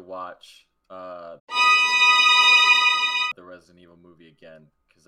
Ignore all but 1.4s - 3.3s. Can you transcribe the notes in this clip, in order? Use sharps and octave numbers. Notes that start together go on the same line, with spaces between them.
B5 D#6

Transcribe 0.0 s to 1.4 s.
watch uh,